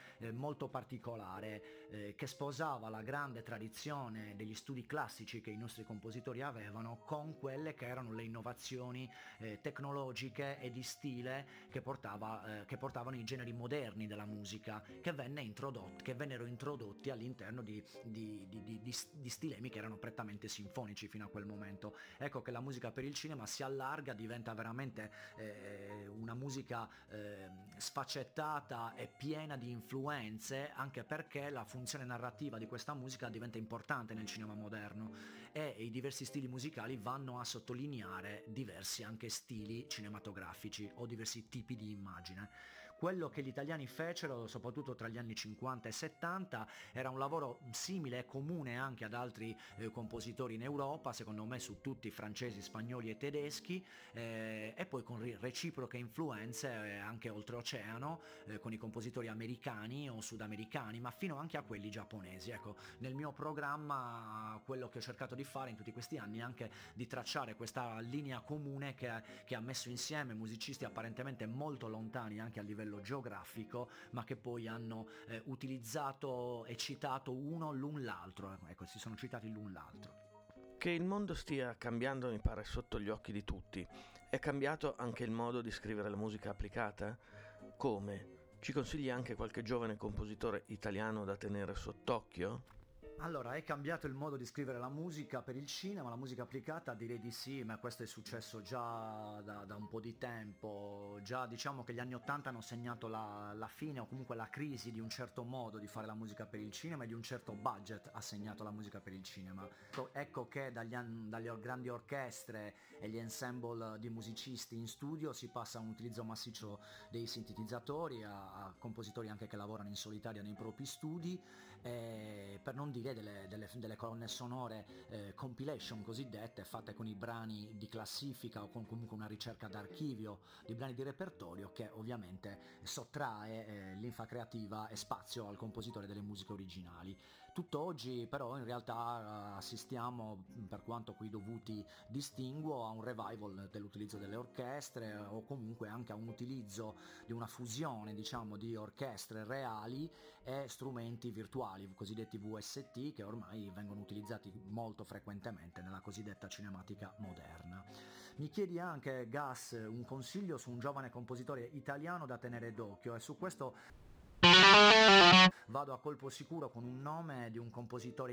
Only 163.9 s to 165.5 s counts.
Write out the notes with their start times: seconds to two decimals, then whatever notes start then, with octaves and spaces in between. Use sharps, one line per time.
164.44 F3
164.53 F#3
164.62 G3
164.73 G#3
164.90 A3
165.08 G3
165.21 F3
165.33 F#3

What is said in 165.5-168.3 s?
vado a colpo sicuro con un nome di un compositore